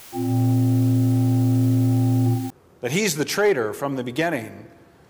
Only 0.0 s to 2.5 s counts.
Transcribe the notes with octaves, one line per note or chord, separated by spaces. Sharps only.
A#2 C4